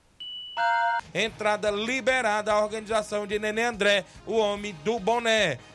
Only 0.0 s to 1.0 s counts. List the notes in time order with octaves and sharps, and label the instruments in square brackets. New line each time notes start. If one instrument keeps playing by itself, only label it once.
[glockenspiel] F#7
[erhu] F5 [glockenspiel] A#5 F#6 G6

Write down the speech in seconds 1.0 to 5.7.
Entrada liberada à organização de Nenê André, o homem do boné.